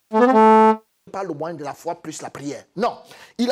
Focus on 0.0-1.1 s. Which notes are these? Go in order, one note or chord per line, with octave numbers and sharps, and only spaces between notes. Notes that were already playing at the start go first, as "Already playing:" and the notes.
A3
B3
C4
A3